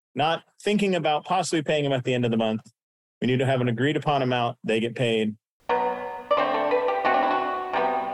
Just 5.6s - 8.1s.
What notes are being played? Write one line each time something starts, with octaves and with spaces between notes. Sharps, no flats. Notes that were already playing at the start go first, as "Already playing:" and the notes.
B2 F#3 B3
D5
D3 A3 C4 C5
A4
B4
G4
B2 A3 C4 F#4
D4
E4
F#4
C3 G3 B3